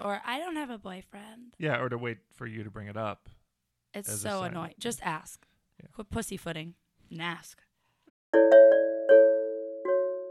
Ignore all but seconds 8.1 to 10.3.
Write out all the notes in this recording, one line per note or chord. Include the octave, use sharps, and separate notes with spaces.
E4 A4 C#5 D5
C#5 E5
D5
E4 A4 C#5
F#4 C#5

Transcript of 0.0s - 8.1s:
Or I don't have a boyfriend. Yeah, or to wait for you to bring it up. It's so annoying. Just ask. Yeah. Quit pussyfooting and ask.